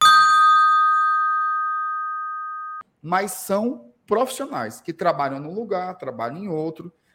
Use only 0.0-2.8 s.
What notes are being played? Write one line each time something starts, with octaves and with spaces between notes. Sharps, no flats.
D#6 G6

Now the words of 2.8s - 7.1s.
mas são profissionais que trabalham num lugar, trabalham em outro.